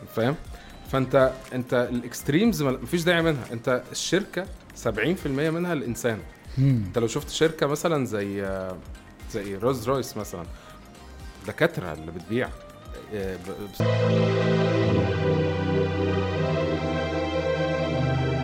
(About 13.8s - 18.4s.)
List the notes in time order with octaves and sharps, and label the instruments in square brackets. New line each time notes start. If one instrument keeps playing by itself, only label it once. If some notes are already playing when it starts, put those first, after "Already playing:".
Already playing: [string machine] A2 E3 B4 C5 D#5 E5
G4
F#2 D#3 G4 B4
B4 D#5
E2 D#3 C5 E5
E5 G5
E2 C3 D#3 E5 G5